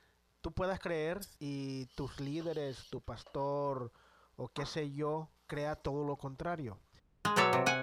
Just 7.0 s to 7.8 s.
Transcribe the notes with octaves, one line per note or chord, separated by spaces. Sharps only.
G#3
B2 F#3 C#5 D5 E5
C3
F#5 G#5